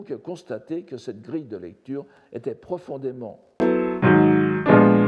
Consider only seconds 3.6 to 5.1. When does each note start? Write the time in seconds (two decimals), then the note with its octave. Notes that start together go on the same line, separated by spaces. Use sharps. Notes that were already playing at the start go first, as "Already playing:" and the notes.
Already playing: F#3 B3 E4 A4 C5
4.02 G#2 D#3 F#3
4.66 A#2 F3 G#3 B3 D4